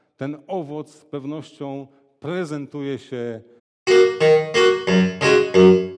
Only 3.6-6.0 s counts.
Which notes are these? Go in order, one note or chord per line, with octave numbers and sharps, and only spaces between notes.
A#3 F#4
D#3
A#3 F#4
F#2
C#3 G#3 F#4
F#2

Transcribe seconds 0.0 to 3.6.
ten owoc z pewnością prezentuje się